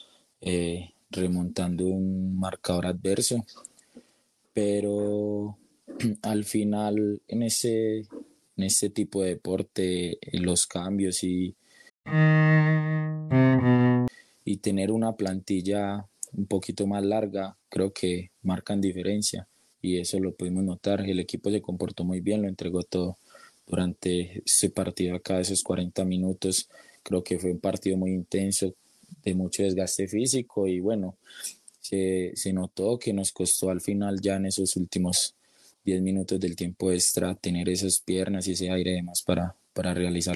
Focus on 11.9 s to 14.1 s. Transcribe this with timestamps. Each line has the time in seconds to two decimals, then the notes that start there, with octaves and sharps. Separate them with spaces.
12.09 D#3
13.31 C3
13.63 B2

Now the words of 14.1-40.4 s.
y tener una plantilla un poquito más larga, creo que marcan diferencia y eso lo pudimos notar. El equipo se comportó muy bien, lo entregó todo durante ese partido acá, esos 40 minutos. Creo que fue un partido muy intenso, de mucho desgaste físico y bueno, se, se notó que nos costó al final ya en esos últimos 10 minutos del tiempo extra tener esas piernas y ese aire demás para, para realizar